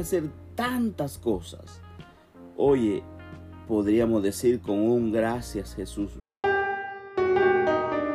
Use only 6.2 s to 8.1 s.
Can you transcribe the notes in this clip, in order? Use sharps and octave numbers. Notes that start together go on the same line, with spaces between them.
G4
F#4
G4
F#4
D#4
D4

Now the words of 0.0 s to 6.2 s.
hacer tantas cosas. Oye, podríamos decir con un gracias Jesús,